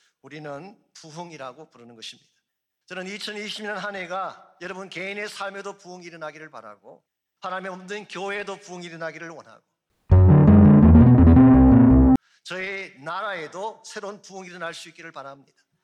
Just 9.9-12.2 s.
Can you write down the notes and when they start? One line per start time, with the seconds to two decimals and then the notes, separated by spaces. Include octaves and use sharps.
10.11 F#2 F#3
10.30 D3
10.47 F#2 G#3
10.65 D3
10.82 E2 A3
10.94 A#3
11.01 B2
11.06 B3
11.18 E2 C4
11.27 B3
11.36 B2 C4
11.54 C2
11.71 A#2
11.90 C2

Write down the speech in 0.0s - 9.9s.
우리는 부흥이라고 부르는 것입니다. 저는 2020년 한 해가 여러분 개인의 삶에도 부흥이 일어나기를 바라고 하나님의 없는 교회에도 부흥이 일어나기를 원하고